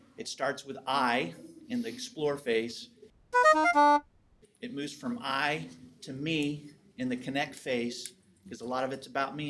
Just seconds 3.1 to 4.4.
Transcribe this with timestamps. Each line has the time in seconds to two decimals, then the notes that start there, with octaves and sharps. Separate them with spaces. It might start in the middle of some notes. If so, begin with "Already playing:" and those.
3.34 B4
3.44 D#5
3.54 D#4
3.64 F5
3.75 D4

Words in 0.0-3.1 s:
it starts with I in the explore phase.